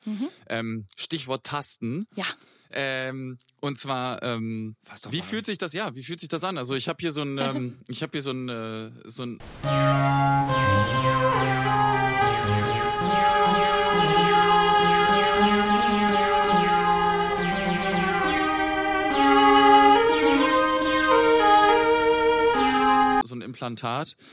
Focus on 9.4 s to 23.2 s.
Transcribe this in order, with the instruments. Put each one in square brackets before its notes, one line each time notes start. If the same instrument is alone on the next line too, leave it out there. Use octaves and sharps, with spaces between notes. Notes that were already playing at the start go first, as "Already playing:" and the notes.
[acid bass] C#3 [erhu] D#5
[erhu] F5
[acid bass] C3 [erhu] C5
[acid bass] G2
G#2
A#2
C3
[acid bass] C3 [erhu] G4
[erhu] G#4
G4
[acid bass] A#2 [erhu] G#4
[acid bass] G#2
A#2
F3
[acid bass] G3 [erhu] G#4
[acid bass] F3
G3
F3
D#3
F3
F3
G3
G#3
[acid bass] G#3 [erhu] G#4
[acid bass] A#3
G#3
G3
G3
F3
[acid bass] F3 [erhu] G4
[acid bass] G3
F3
G3
F3
D#4
[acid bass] C#4 [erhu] G#4
[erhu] A#4
[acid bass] D#4
C#4
[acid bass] D#4 [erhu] C5
[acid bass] D#4 [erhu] C5
[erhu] A#4
G#4
A#4
[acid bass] C4 [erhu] G#4
[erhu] G#4